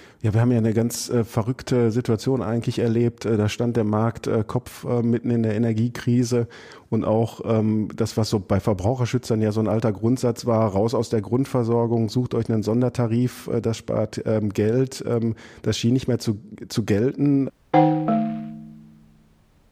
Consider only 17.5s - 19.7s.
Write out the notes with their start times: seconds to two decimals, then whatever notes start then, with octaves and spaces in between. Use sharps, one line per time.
17.74 D#3 D#4 C5 F#5 G5
18.08 A3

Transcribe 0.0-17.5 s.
Ja, wir haben ja eine ganz äh, verrückte Situation eigentlich erlebt. Äh, da stand der Markt äh, Kopf äh, mitten in der Energiekrise und auch ähm, das, was so bei Verbraucherschützern ja so ein alter Grundsatz war, raus aus der Grundversorgung, sucht euch einen Sondertarif, äh, das spart ähm, Geld. Ähm, das schien nicht mehr zu, zu gelten.